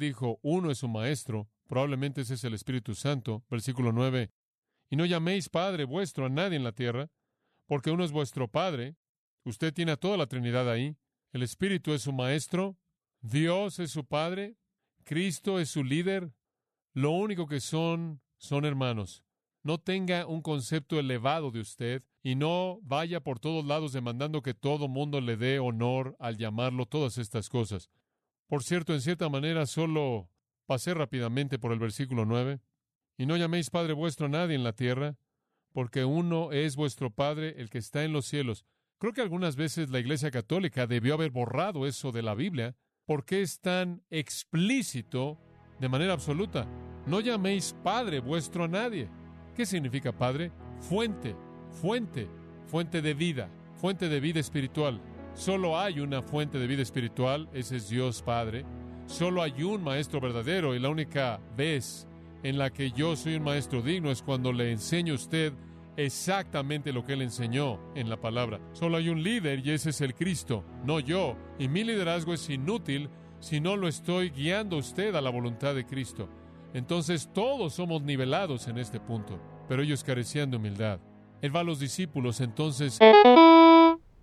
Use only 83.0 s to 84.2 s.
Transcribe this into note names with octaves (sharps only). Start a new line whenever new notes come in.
A3
G#4
B3
E4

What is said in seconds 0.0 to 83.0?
dijo, uno es su maestro, probablemente ese es el Espíritu Santo, versículo 9. Y no llaméis Padre vuestro a nadie en la tierra, porque uno es vuestro Padre. Usted tiene a toda la Trinidad ahí. El Espíritu es su maestro, Dios es su Padre, Cristo es su líder. Lo único que son son hermanos. No tenga un concepto elevado de usted y no vaya por todos lados demandando que todo mundo le dé honor al llamarlo todas estas cosas. Por cierto, en cierta manera solo pasé rápidamente por el versículo 9. Y no llaméis Padre vuestro a nadie en la tierra, porque uno es vuestro Padre, el que está en los cielos. Creo que algunas veces la Iglesia Católica debió haber borrado eso de la Biblia, porque es tan explícito de manera absoluta. No llaméis Padre vuestro a nadie. ¿Qué significa Padre? Fuente, fuente, fuente de vida, fuente de vida espiritual. Solo hay una fuente de vida espiritual, ese es Dios Padre. Solo hay un maestro verdadero y la única vez en la que yo soy un maestro digno es cuando le enseño a usted exactamente lo que él enseñó en la palabra. Solo hay un líder y ese es el Cristo, no yo. Y mi liderazgo es inútil si no lo estoy guiando a usted a la voluntad de Cristo. Entonces todos somos nivelados en este punto, pero ellos carecían de humildad. Él va a los discípulos entonces